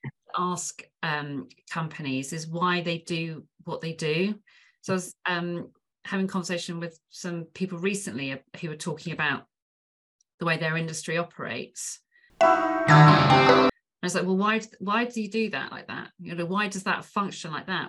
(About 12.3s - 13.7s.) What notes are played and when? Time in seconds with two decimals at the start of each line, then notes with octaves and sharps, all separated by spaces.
12.41 D#4 E4 F#4 E5
12.88 D#3 D4 E4 F#4 E6 G#6 A#6
13.08 C#3 F#3 G3 C6
13.30 C3 C4 D4 G5
13.46 E4 B4 C#5 D#6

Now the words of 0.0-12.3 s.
ask um, companies is why they do what they do so I was um, having conversation with some people recently who were talking about the way their industry operates.